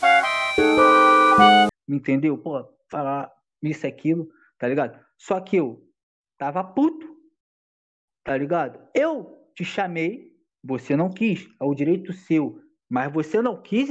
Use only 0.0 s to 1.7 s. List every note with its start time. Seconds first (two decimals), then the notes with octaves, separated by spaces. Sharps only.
0.02 C#4 F#4 F5 F#5
0.23 D#5 E5 G5 C6
0.58 D#4 G#4 A4 C#5 F#5
0.77 G4 B4 C5
1.38 G#3 G#4 F#5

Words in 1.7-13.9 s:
me entendeu? Pô, falar isso aquilo, tá ligado? Só que eu tava puto, tá ligado? Eu te chamei, você não quis, é o direito seu, mas você não quis e